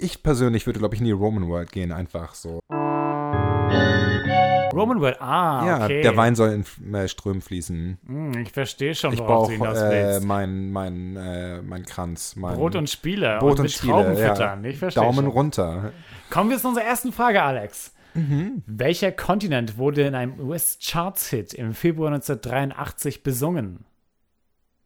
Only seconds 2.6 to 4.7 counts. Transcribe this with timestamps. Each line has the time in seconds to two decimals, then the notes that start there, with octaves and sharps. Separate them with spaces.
2.72 D3 E4
3.33 F#2 A2 G#4
3.71 G3 A#3 C#4 F#6 A6 A#6
4.25 G#2 C#3 C#5 F#5 A6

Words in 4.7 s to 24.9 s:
Roman World, ah, Ja, okay. der Wein soll in äh, Strömen fließen. Hm, ich verstehe schon, Ich worauf du brauche hinaus äh, willst. mein, mein, äh, mein Kranz. Mein Brot und Spiele Brot und und Spiele. Ja. füttern. Ich verstehe Daumen schon. runter. Kommen wir zu unserer ersten Frage, Alex. Mhm. Welcher Kontinent wurde in einem US-Charts-Hit im Februar 1983 besungen?